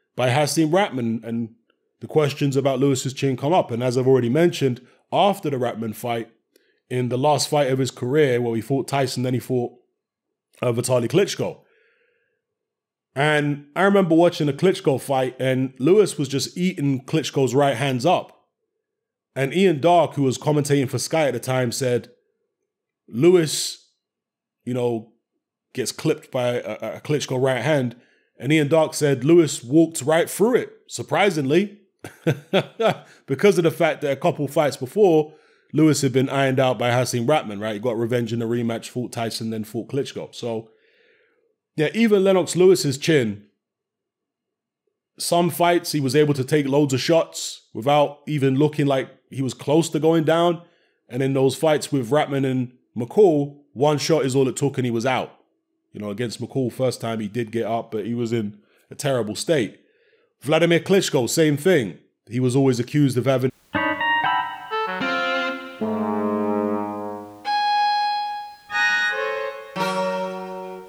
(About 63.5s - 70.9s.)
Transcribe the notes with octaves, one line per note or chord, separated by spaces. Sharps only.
D4 D#4 C#5 B5
A#5
F#5 G5 A5 B5 E6
A4
F#3
C4 F4
G#2 A3
G#5
G#5 A#5 D#6 F#6 A#6
A4 C5 C#5
F#3 A#4